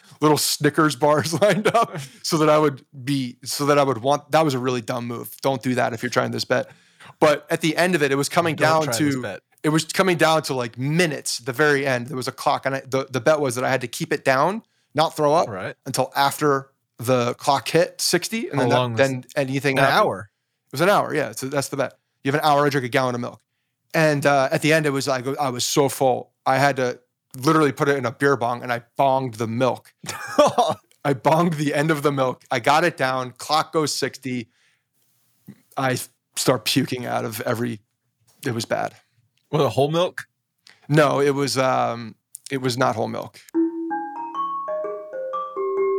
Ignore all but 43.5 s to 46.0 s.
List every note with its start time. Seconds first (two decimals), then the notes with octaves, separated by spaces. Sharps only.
43.55 E4
43.90 D4
44.16 A#5
44.35 C#6
44.68 D#5
44.84 G#4
45.13 C5
45.33 D6
45.56 G4
45.77 G4